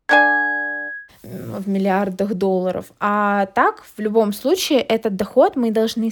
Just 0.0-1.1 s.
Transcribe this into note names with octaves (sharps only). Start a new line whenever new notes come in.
D3 D4 G#5 G#6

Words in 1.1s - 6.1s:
в миллиардах долларов, а так, в любом случае, этот доход мы должны